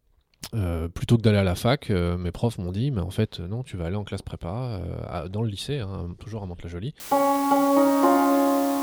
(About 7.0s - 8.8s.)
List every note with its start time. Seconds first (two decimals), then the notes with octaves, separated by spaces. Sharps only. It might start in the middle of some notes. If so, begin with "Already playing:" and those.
7.11 C#4
7.51 C#4
7.76 D#4
8.03 C#4 F4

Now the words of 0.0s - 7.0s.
euh, plutôt que d'aller à la fac, euh, mes profs m'ont dit, mais en fait, non, tu vas aller en classe prépa, euh, dans le lycée, hein, toujours à Mantes-la-Jolie.